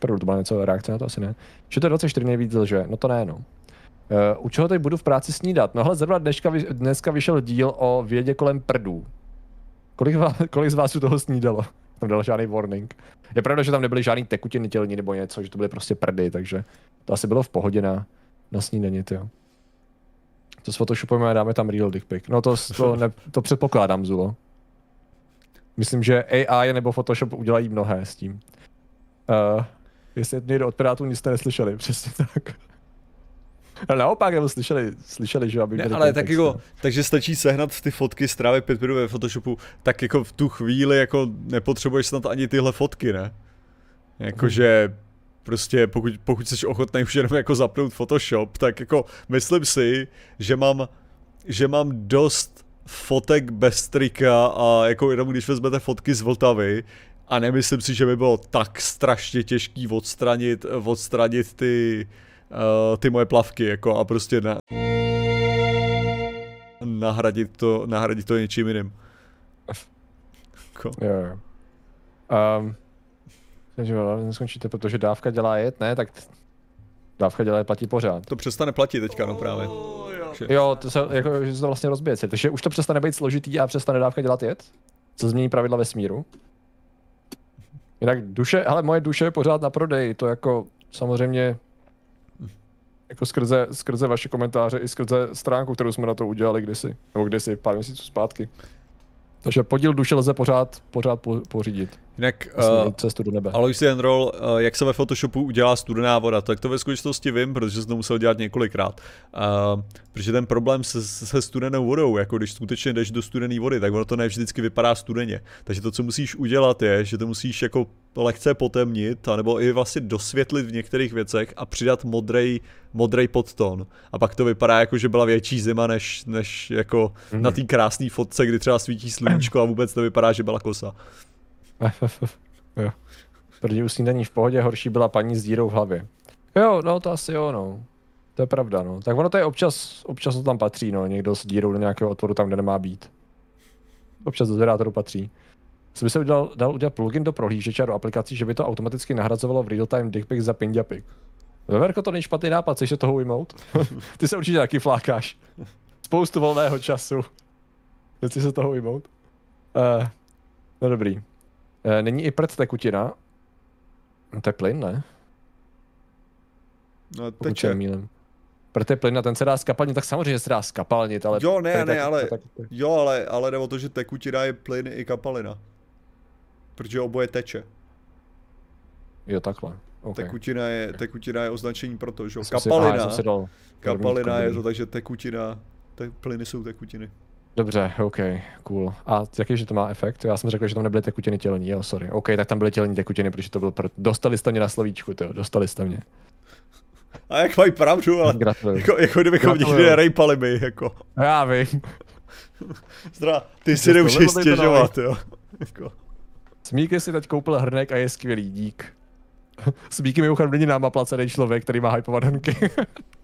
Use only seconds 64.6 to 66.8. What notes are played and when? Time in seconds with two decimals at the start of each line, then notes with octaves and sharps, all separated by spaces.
64.71 A#1 A#4 F5